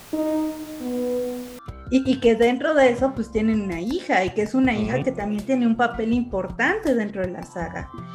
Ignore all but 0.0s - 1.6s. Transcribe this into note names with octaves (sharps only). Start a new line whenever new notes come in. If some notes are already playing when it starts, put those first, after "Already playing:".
D#4
B3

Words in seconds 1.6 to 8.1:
Y, que dentro de eso pues tienen una hija y que es una hija que también tiene un papel importante dentro de la saga.